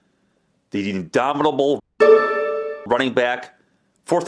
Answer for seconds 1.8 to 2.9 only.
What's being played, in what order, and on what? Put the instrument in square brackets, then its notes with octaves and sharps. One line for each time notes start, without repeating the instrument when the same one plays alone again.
[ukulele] A4 D5